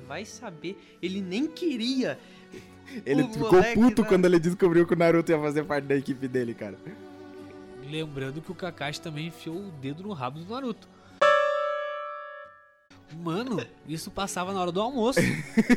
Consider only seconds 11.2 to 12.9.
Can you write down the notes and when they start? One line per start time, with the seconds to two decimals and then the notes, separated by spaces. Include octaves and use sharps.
11.21 C#5 D5 E6 G#6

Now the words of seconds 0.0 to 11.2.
Vai saber, ele nem queria. Ele O ficou moleque, puto né? quando ele descobriu que o Naruto ia fazer parte da equipe dele, cara. Lembrando que o Kakashi também enfiou o dedo no rabo do Naruto.